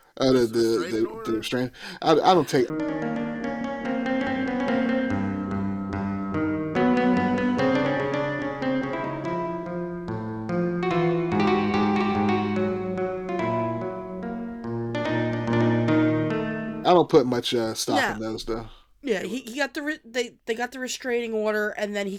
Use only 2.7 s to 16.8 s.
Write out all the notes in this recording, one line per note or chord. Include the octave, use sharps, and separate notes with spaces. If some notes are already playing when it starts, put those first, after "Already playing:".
Already playing: D#3
D4
C#4
A#3
D4
A#3 C#4
C#4
A#3 C4
C4
C#4
G2 C4
B3
C#4
A#3 C4
C4
G2
G2
G2
D#3
F#3 B3
B3
G2 B3
B3
C#3 C4
D4
C#4
C#3
D4
C#3 C#4
C4
C#3 C#4
E4
D#4
F3 E4
F3
A2
F3
F#4
E3 F4
G#2 F#4
G4
F#4
G#2 G4
F#4
G4
G#2
F#4
F#3
F#3
F4
A#2 E4
F#3
A#3
A#2
D4
A#2 D#4
D4
A#2
D4
D#4
D#3 D#4
A3